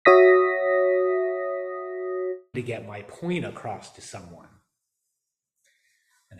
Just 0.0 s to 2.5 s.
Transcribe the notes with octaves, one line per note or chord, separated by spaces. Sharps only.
F#4 C#5 E5 D#6 A#6 B6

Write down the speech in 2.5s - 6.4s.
to get my point across to someone and